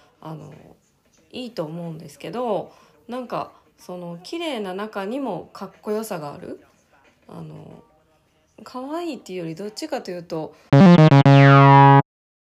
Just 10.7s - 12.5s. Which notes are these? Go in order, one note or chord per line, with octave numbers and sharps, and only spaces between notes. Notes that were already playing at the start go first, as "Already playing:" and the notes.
C#3
G3
F3
D#3
C#3
C#3